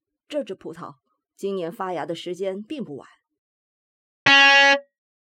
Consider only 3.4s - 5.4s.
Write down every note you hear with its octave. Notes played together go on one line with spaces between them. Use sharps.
C#4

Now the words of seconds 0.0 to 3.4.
这只葡萄今年发芽的时间并不晚。”